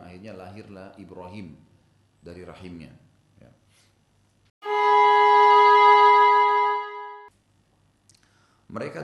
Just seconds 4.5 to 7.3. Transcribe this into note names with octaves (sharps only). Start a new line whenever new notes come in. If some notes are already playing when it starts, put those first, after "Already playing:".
G#4 B5